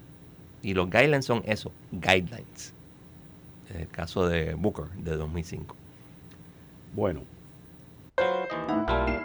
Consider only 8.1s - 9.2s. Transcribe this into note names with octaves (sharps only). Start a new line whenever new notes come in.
F#3 F4 B4 C5
D#2 E3 D#5
A2 D#4 E4 F#5
B1 A#2 G3 A#3 E4 A5 C6 F6
D#2 C7 E7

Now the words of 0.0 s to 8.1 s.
Y los guidelines son eso, guidelines. En el caso de Booker de 2005. Bueno,